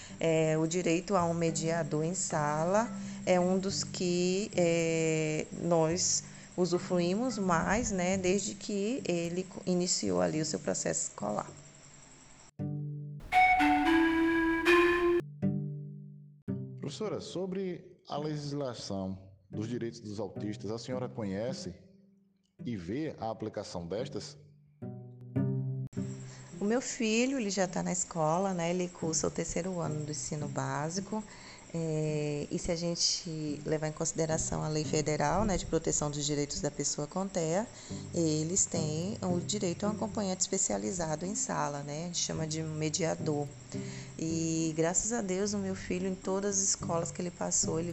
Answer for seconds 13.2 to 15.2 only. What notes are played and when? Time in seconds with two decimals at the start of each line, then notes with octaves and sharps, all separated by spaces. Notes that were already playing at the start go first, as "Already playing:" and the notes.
13.33 F#5
13.59 D4
13.85 E4
14.65 F4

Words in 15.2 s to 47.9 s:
Professora, sobre a legislação dos direitos dos autistas, a senhora conhece e vê a aplicação destas? O meu filho, ele já está na escola, né? Ele cursa o terceiro ano do ensino básico. É, e se a gente levar em consideração a lei federal né, de proteção dos direitos da pessoa com TEA, eles têm o direito a um acompanhante especializado em sala, né? A gente chama de mediador. E graças a Deus, o meu filho, em todas as escolas que ele passou, ele